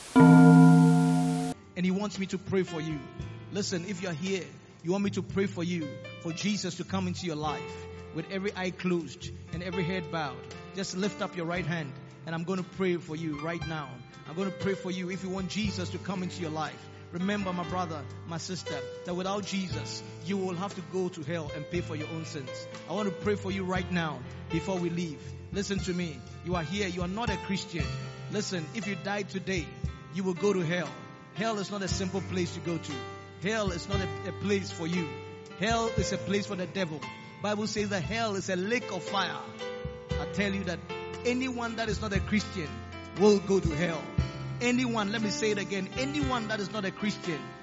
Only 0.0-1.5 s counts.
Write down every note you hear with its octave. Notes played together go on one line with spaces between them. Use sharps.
E3 C4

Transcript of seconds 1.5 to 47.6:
and He wants me to pray for you. Listen, if you're here, you want me to pray for you, for Jesus to come into your life with every eye closed and every head bowed. Just lift up your right hand and I'm going to pray for you right now. I'm going to pray for you if you want Jesus to come into your life. Remember, my brother, my sister, that without Jesus, you will have to go to hell and pay for your own sins. I want to pray for you right now before we leave. Listen to me. You are here. You are not a Christian. Listen, if you die today, you will go to hell. Hell is not a simple place to go to. Hell is not a, a place for you. Hell is a place for the devil. Bible says that hell is a lake of fire. I tell you that anyone that is not a Christian will go to hell. Anyone, let me say it again, anyone that is not a Christian,